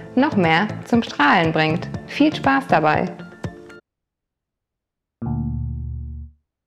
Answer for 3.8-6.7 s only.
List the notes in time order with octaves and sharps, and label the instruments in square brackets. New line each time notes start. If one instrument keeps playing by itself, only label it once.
[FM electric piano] D2 A#2